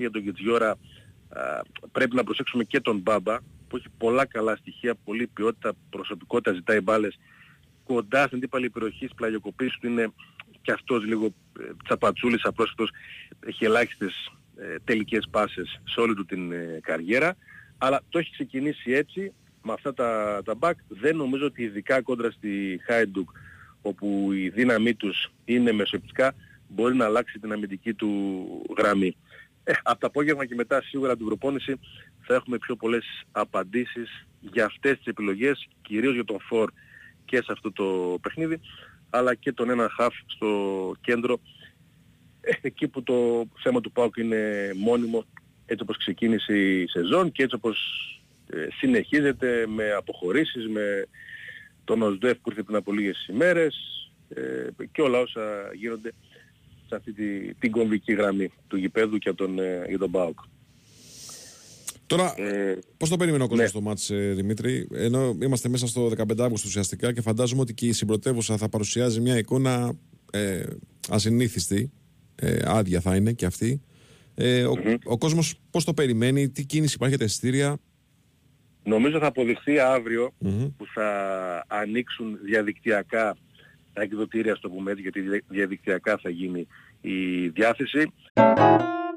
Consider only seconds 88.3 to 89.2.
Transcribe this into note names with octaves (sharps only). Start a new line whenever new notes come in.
G3 A3 C#4 D4
A2 D#3 E4 F#4 G#4
F4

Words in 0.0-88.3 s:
για τον Κετζιόρα πρέπει να προσέξουμε και τον Μπάμπα που έχει πολλά καλά στοιχεία, πολλή ποιότητα, προσωπικότητα, ζητάει μπάλες. Κοντά στην αντίπαλη περιοχή, στις πλαγιοκοπήσεις του είναι και αυτός λίγο ε, τσαπατσούλης απρόσεκτος, έχει ελάχιστες ε, τελικές πάσες σε όλη του την ε, καριέρα, αλλά το έχει ξεκινήσει έτσι, με αυτά τα, τα back, δεν νομίζω ότι ειδικά κόντρα στη Χάιντουκ, όπου η δύναμή τους είναι μεσοεπτικά, μπορεί να αλλάξει την αμυντική του γραμμή. Ε, από το απόγευμα και μετά σίγουρα την προπόνηση θα έχουμε πιο πολλές απαντήσεις για αυτές τις επιλογές, κυρίως για τον Φορ και σε αυτό το παιχνίδι αλλά και τον ένα χαφ στο κέντρο ε, εκεί που το θέμα του ΠΑΟΚ είναι μόνιμο έτσι όπως ξεκίνησε η σεζόν και έτσι όπως ε, συνεχίζεται με αποχωρήσεις, με τον ΟΣΔΕΦ που ήρθε πριν από λίγες ημέρες ε, και όλα όσα γίνονται σε αυτή τη, την κομβική γραμμή του γηπέδου και τον, ε, για τον ΠΑΟΚ. Τώρα, ε, πώς το περίμενε ο κόσμος ναι. το μάτς, ε, Δημήτρη, ενώ είμαστε μέσα στο 15 Αύγουστο ουσιαστικά και φαντάζομαι ότι και η συμπρωτεύουσα θα παρουσιάζει μια εικόνα ε, ασυνήθιστη. Ε, άδεια θα είναι και αυτή. Ε, ο, mm-hmm. ο κόσμος πώς το περιμένει, τι κίνηση υπάρχει για τα εισιτήρια; Νομίζω θα αποδειχθεί που θα ανοίξουν διαδικτυακά τα εκδοτήρια, στο πούμε έτσι, γιατί διαδικτυακά θα γίνει η διάθεση.